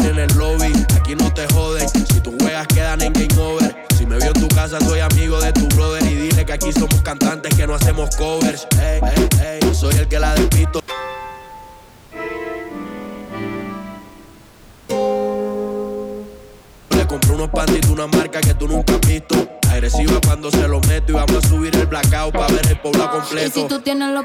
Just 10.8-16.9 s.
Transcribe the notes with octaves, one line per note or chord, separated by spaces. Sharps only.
G4 C5 A5 E6
E4 F4 A4 A#4 E5
F#3 G#3 B3 D4
A2 G3 D4 E4 G4
E4
G#3 C4 A#4